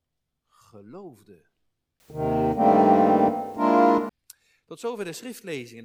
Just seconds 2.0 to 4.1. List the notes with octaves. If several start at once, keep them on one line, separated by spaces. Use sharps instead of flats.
D#2 C3 D#3
G2 D#3 G3 A3 A#3 C4
G#3 A#3 D4 E4 F4 A#4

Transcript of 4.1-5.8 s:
Tot zover de schriftlezingen.